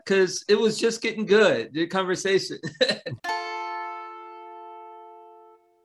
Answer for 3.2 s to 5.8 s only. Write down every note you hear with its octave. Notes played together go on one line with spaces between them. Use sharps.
F4 A4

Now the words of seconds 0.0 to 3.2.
because it was just getting good. The conversation.